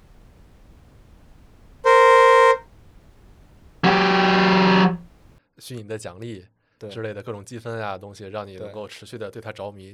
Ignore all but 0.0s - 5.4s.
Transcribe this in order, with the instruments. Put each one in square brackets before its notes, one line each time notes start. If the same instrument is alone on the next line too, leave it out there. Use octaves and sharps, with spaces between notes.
[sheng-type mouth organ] A#4 C5
[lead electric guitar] F#3 G4